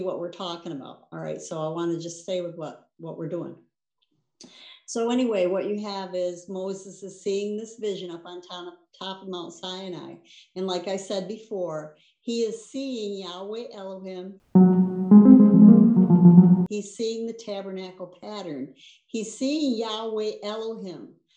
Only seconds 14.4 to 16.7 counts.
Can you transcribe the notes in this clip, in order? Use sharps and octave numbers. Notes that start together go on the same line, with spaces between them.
F#3
G#3
C4
G#3
F3
G#3
A#3
F#3
F3
F3
F#3